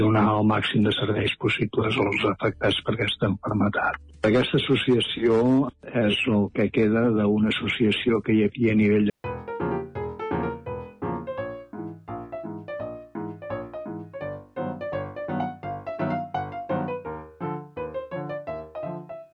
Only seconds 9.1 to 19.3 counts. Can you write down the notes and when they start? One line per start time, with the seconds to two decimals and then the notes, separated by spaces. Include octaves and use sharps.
9.24 E1 B4
9.48 A#4
9.60 E2 C#3 F3 A#3
9.71 G4
9.95 E1 G#4
10.19 A4
10.31 E2 C#3 F3 A#3
10.43 A#4
10.66 E1 B4
11.02 E2 C#3 F3 A#3
11.27 C5
11.37 A#1 C#5
11.73 G#2 E3
12.08 A#1 F5
12.32 E5
12.43 G#2 E3
12.68 D5
12.79 A#1 D#5
13.15 G#2 E3
13.42 D5
13.50 A#1 C#5
13.73 D#5
13.86 G#2 E3
14.13 C#5
14.21 G1 D5
14.56 G2 D#3 F#3 B3 C5
14.81 D5
14.92 G1 C#5
15.16 D5
15.28 G2 D#3 F#3 B3
15.40 F#5
15.63 G1 F5
15.87 E5
15.99 G2 D#3 F#3 B3 E5
16.10 F5
16.34 G1 F#5
16.52 F5
16.69 G2 D#3 F#3 B3 C5
16.88 B4
17.05 D#2 A#4
17.40 D3 F3 A4
17.76 D#2 B4
17.94 C5
18.11 D3 F3 C#5
18.29 D5
18.47 D#2 E5
18.75 D#5
18.83 D3 F3 E5
19.09 E5